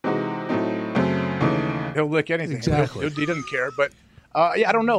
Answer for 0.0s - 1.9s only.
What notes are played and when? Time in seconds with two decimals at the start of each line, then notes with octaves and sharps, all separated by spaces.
0.04 C3 E3 G#3 D#4 F#4
0.49 A2 F#3 A3 C4 D#4
0.95 F#2 C#3 F#3 A3 C4
1.41 D#2 C#3 E3 A3 D#4